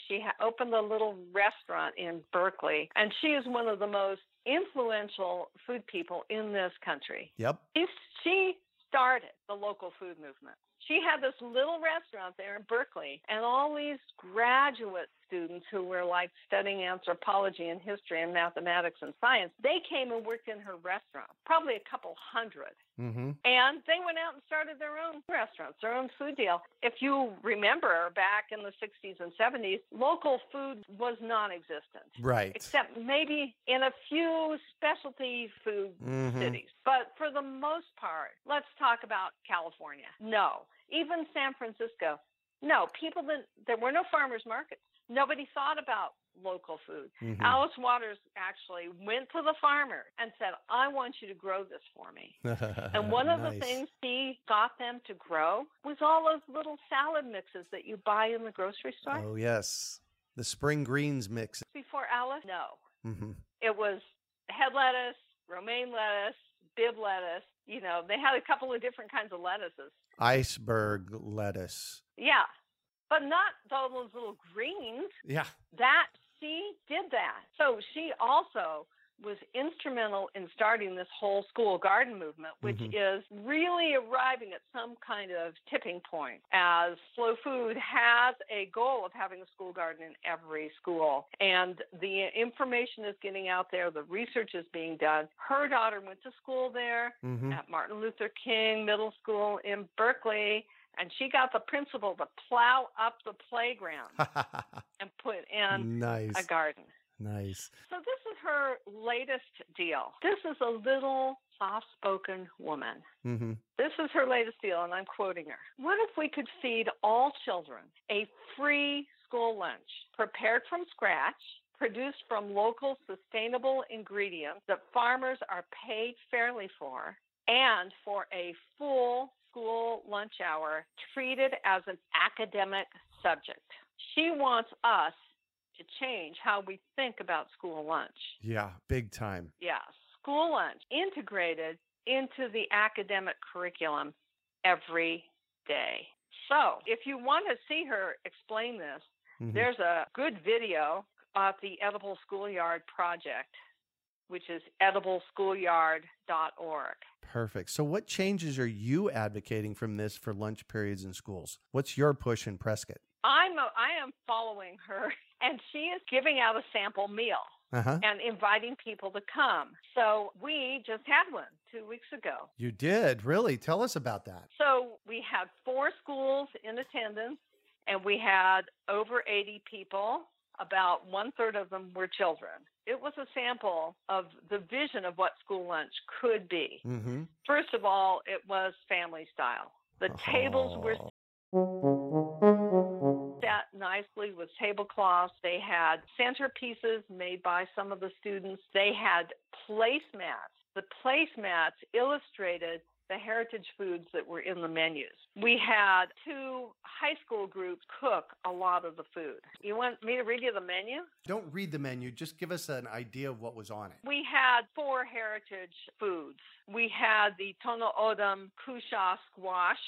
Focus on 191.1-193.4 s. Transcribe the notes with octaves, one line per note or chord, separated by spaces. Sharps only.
F#3
C#3
D#3
G#3
F#3
C#3